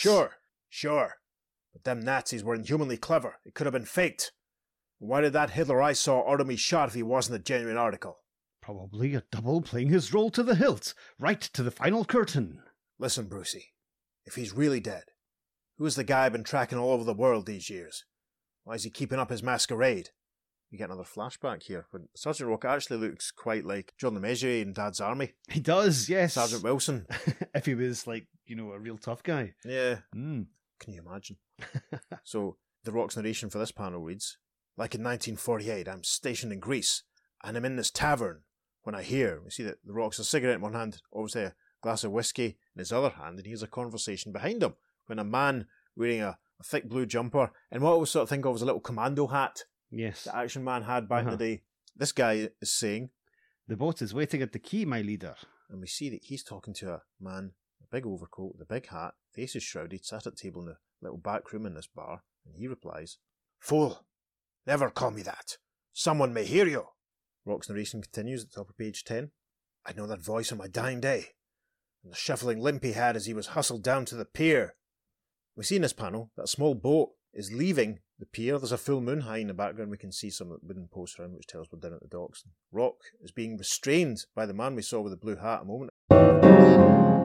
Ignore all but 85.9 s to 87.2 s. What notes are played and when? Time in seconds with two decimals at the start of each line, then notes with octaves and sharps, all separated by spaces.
86.11 D#2 D#3 E3 D#4 C#5
86.42 C#3 F#3 G3 A#3 C4 D#4
86.78 C#3 F3 G#3 C4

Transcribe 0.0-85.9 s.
Sure, sure. But them Nazis were inhumanly clever. It could have been faked. Why did that Hitler I saw order me shot if he wasn't a genuine article? Probably a double playing his role to the hilt, right to the final curtain. Listen, Brucey, if he's really dead, who is the guy I've been tracking all over the world these years? Why is he keeping up his masquerade? We get another flashback here, but Sergeant Rock actually looks quite like John Le in Dad's Army. He does, yes. Sergeant Wilson. if he was like, you know, a real tough guy. Yeah, Mm. can you imagine? so, the Rock's narration for this panel reads, Like in 1948, I'm stationed in Greece, and I'm in this tavern when I hear, we see that the Rock's a cigarette in one hand, obviously a glass of whiskey in his other hand, and he hears a conversation behind him when a man wearing a, a thick blue jumper and what I always sort of think of as a little commando hat Yes. the Action Man had back in Uh-huh. the day. This guy is saying, The boat is waiting at the quay, my leader. and we see that he's talking to a man, a big overcoat, with a big hat, face is shrouded, sat at table in a little back room in this bar, and he replies, Fool! Never call me that! Someone may hear you! Rock's narration continues at the top of page 10. I know that voice on my dying day, and the shuffling limp he had as he was hustled down to the pier. We see in this panel that a small boat is leaving the pier. There's a full moon high in the background. We can see some wooden posts around which tells we're down at the docks. Rock is being restrained by the man we saw with the blue hat a moment